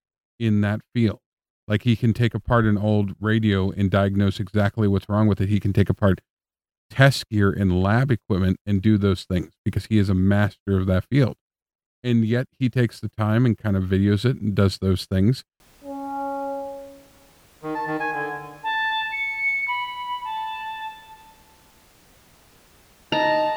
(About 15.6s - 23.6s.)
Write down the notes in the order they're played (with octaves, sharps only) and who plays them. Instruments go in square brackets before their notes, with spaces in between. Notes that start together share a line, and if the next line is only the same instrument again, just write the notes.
[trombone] C#4
[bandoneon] D#3
A5
D#3
G#5
D3
[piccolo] A5
C#7
B5
A5
[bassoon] D#4 [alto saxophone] A5 [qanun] A#5